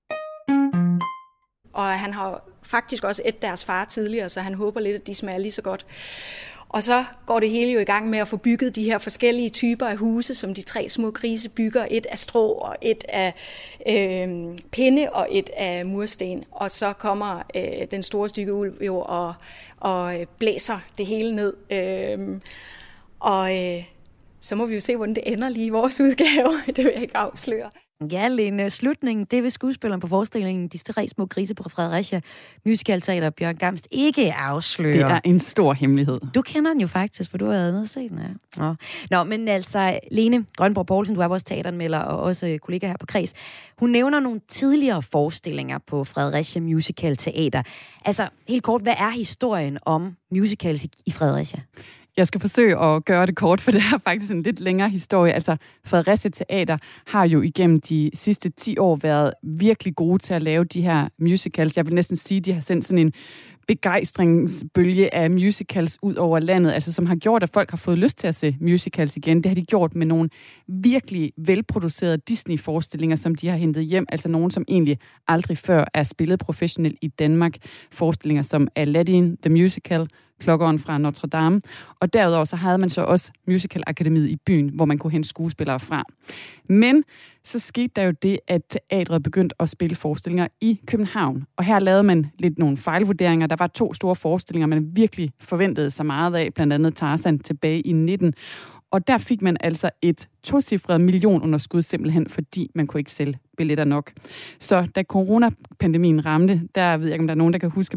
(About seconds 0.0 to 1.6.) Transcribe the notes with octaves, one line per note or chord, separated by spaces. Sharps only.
D#5
C#4
F3
C6